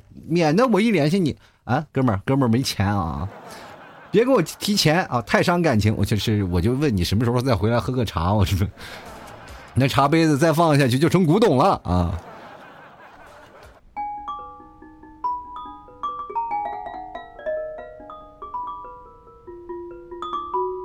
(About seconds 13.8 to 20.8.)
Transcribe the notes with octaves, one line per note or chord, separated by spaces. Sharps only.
D4 G#5
D4
D6
B4
D#4
D#4
D#4
G#4 B5
D4
D#6
D4
B4
D6
B4
D6
G#4
A#5
D#4 G#5
F5
G#4 F#5
F5
D#4 F#5
A#4 F5
A#4 D5
D#5
A#4
B4 F5
D4
D#6
D4
G#4 D6
B5
D#4 D6
B4
A#4
A#4
F4
F4
B4
F4
D#6
D#4 D6
F#4 B5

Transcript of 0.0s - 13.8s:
免得我一联系你啊，哥们儿，哥们儿没钱啊，别给我提钱啊，太伤感情。我就是我就问你什么时候再回来喝个茶，我是。那茶杯子再放下去就成古董了啊！